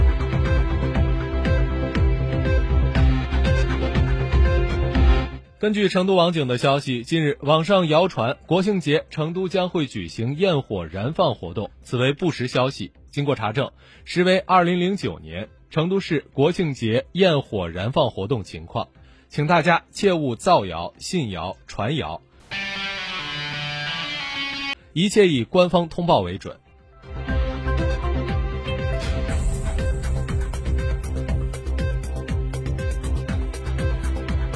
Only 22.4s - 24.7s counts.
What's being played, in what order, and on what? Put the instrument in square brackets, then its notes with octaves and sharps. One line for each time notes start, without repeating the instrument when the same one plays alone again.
[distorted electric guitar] G3
G3
F#3
D3
D3
E3
D4
C#4
C#4
C#4